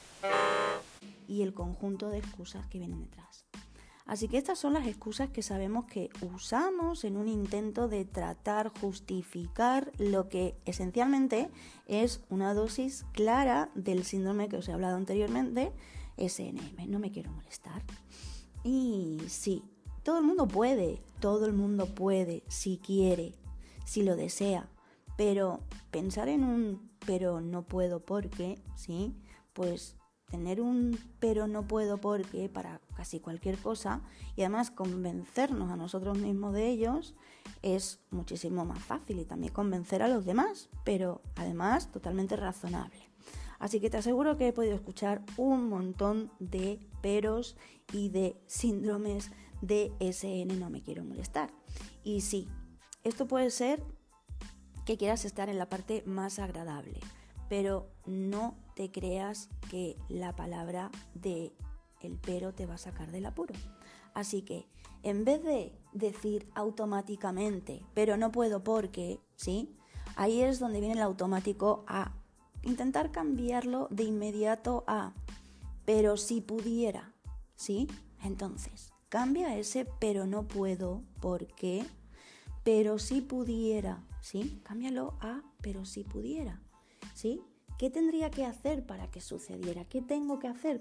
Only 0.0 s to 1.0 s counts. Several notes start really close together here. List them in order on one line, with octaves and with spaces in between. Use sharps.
G3 E3 G#3 C3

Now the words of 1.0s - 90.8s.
y el conjunto de excusas que vienen detrás. Así que estas son las excusas que sabemos que usamos en un intento de tratar, justificar lo que esencialmente es una dosis clara del síndrome que os he hablado anteriormente, SNM, no me quiero molestar. Y sí, todo el mundo puede, todo el mundo puede, si quiere, si lo desea, pero pensar en un pero no puedo porque, ¿sí? Pues tener un pero no puedo porque para casi cualquier cosa y además convencernos a nosotros mismos de ellos es muchísimo más fácil y también convencer a los demás, pero además totalmente razonable. Así que te aseguro que he podido escuchar un montón de peros y de síndromes de SN no me quiero molestar. Y sí, esto puede ser que quieras estar en la parte más agradable, pero no te creas que la palabra de el pero te va a sacar del apuro. Así que en vez de decir automáticamente, pero no puedo porque, ¿sí? Ahí es donde viene el automático a intentar cambiarlo de inmediato a, pero si pudiera, ¿sí? Entonces, cambia ese pero no puedo porque, pero si pudiera, ¿sí? Cámbialo a pero si pudiera, ¿sí? ¿Qué tendría que hacer para que sucediera? ¿Qué tengo que hacer?